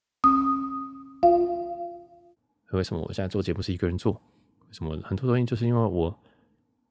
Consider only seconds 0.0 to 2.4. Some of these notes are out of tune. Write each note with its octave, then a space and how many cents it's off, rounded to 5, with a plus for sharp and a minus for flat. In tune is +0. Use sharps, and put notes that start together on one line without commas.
C#4 -40 D#6 +0
F4 +0 F5 -25